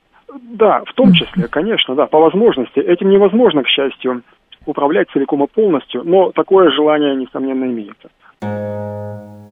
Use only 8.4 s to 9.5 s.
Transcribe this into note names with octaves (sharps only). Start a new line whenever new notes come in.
G#2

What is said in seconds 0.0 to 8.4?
Да, в том числе, конечно, да, по возможности. Этим невозможно, к счастью, управлять целиком и полностью, но такое желание, несомненно, имеется.